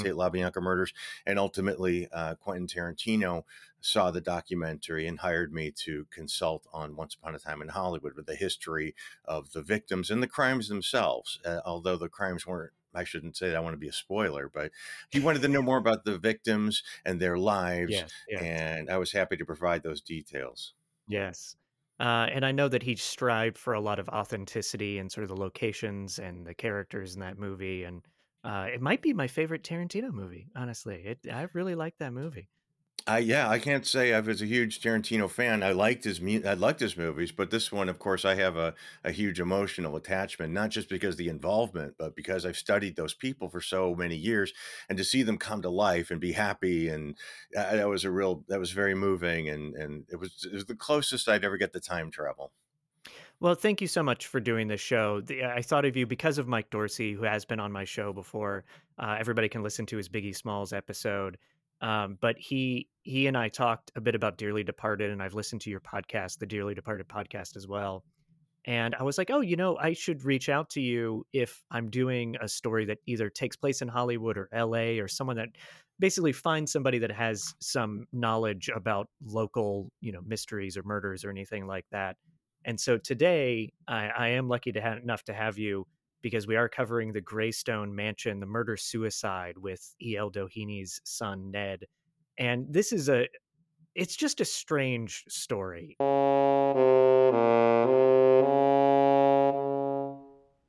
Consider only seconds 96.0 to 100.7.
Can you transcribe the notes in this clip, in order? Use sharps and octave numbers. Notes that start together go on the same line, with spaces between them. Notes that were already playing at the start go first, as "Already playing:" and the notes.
Already playing: C#3
C3
A#2
C3
C#3
C#3